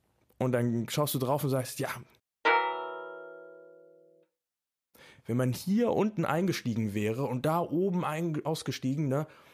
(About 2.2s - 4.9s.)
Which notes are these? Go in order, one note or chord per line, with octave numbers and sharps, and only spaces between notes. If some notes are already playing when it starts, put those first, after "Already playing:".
E3 F#3 E4 A#4